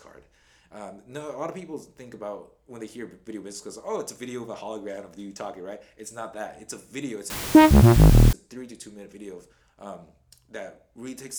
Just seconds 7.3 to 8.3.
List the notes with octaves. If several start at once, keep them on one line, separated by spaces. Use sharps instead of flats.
D#4
C#2
A#2
G#1
D#1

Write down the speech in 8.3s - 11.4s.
a three to two minute video of um, that really takes